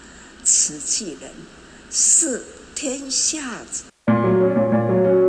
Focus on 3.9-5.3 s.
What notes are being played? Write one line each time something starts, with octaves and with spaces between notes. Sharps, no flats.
A#2 D5
F#3
C#4
D5
A#2 C#5
A#2 D5
F#3 C#5
C#4 F#4